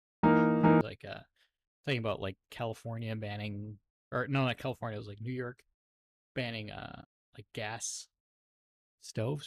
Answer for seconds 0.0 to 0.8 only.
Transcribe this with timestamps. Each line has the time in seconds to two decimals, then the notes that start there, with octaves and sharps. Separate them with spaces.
0.23 E3 A#3 D#4 A#4
0.63 E3 A#3 D#4 A#4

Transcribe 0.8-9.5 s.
like uh talking about like California banning or no not California, it was like New York banning uh like gas stoves